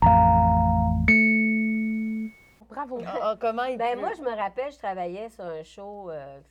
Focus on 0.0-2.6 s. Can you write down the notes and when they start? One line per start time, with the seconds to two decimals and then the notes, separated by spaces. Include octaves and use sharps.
0.02 A1 F2 A3 F5 A#5
1.08 A3 C#7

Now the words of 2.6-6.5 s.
Bravo. Ah, comment ils Ben moi, je me rappelle, je travaillais sur un show euh, qui